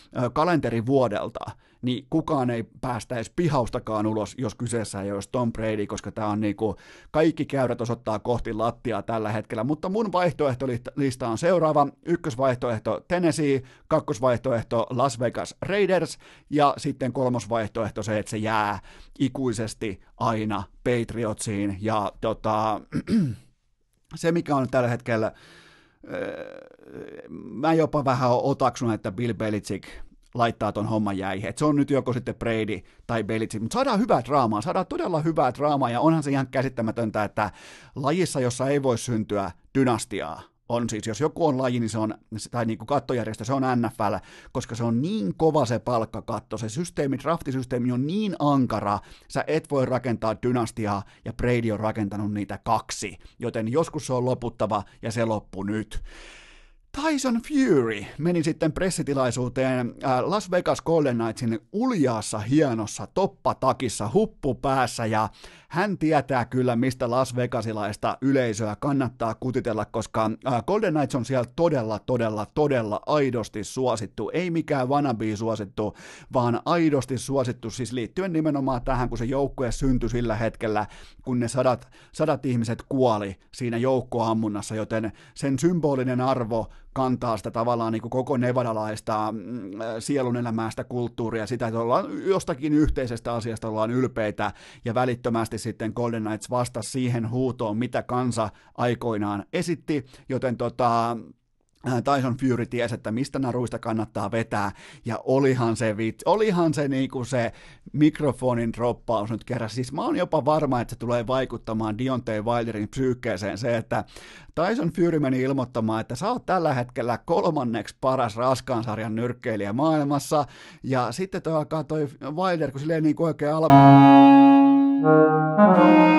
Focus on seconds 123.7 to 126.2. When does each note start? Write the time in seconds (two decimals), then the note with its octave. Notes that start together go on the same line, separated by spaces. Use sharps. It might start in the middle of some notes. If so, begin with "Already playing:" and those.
Already playing: C#3 C#4
125.01 D#3
125.58 G#3
125.66 F#3
125.75 F3 D#4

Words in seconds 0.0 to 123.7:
kalenterivuodelta, niin kukaan ei päästäisi pihaustakaan ulos, jos kyseessä ei olisi Tom Brady, koska tämä on niin kuin, kaikki käyrät osoittaa kohti lattiaa tällä hetkellä, mutta mun vaihtoehtolista on seuraava. Ykkösvaihtoehto Tennessee, kakkosvaihtoehto Las Vegas Raiders ja sitten kolmosvaihtoehto se, että se jää ikuisesti aina Patriotsiin ja tota, se mikä on tällä hetkellä mä jopa vähän otaksun, että Bill Belichick laittaa ton homman jäihin. Et se on nyt joko sitten Brady tai Belichick, mutta saadaan hyvää draamaa, saadaan todella hyvää draamaa, ja onhan se ihan käsittämätöntä, että lajissa, jossa ei voi syntyä dynastiaa, on siis, jos joku on laji, niin se on, tai niin kuin kattojärjestö, se on NFL, koska se on niin kova se palkkakatto, se systeemi, draftisysteemi on niin ankara, sä et voi rakentaa dynastiaa, ja Brady on rakentanut niitä kaksi, joten joskus se on loputtava, ja se loppu nyt. Tyson Fury meni sitten pressitilaisuuteen äh, Las Vegas Golden Knightsin uljaassa hienossa toppatakissa huppu päässä ja hän tietää kyllä, mistä Las Vegasilaista yleisöä kannattaa kutitella, koska äh, Golden Knights on siellä todella, todella, todella aidosti suosittu. Ei mikään wannabe suosittu, vaan aidosti suosittu, siis liittyen nimenomaan tähän, kun se joukkue syntyi sillä hetkellä, kun ne sadat, sadat ihmiset kuoli siinä joukkoammunnassa, joten sen symbolinen arvo kantaa sitä tavallaan niin kuin koko nevadalaista mm, sielun elämästä kulttuuria, sitä, että ollaan jostakin yhteisestä asiasta ollaan ylpeitä ja välittömästi sitten Golden Knights vastasi siihen huutoon, mitä kansa aikoinaan esitti, joten tota, Tyson Fury tiesi, että mistä naruista kannattaa vetää, ja olihan se vitsi, olihan se niinku se mikrofonin droppaus nyt kerran. Siis mä oon jopa varma, että se tulee vaikuttamaan Deontay Wilderin psyykkeeseen. Se, että Tyson Fury meni ilmoittamaan, että sä oot tällä hetkellä kolmanneksi paras raskaan sarjan nyrkkeilijä maailmassa, ja sitten toi alkaa toi Wilder, kun silleen niin kuin oikein